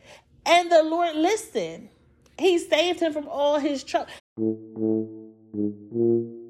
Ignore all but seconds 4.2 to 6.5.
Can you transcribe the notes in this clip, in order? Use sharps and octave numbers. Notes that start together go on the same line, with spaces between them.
A2
A2
G#2
A#2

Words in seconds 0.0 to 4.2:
And the Lord listened. He saved him from all his trouble.